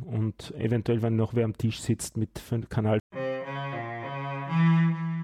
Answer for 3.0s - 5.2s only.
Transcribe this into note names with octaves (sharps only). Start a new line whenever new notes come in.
C3
C#3
A#2
C#3
E3
E3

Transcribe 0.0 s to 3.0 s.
und eventuell, wenn noch wer am Tisch sitzt mit Kanal